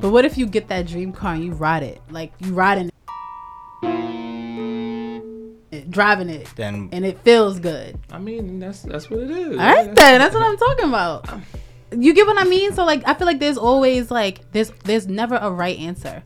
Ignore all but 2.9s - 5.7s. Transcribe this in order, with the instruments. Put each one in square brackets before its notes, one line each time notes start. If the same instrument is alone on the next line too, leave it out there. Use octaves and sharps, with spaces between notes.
[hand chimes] A#5 B5 D6
[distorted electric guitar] A#2 [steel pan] E4 F4
[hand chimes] A#3 A4